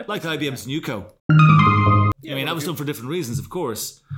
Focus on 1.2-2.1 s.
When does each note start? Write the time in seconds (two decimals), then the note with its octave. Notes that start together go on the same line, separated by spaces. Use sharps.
1.29 D#3 F6
1.39 D#6
1.49 G#2 D6
1.59 C6 D#6
1.67 G#2
1.86 G#2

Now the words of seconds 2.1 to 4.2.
Yeah, I mean, that was done for different reasons, of course,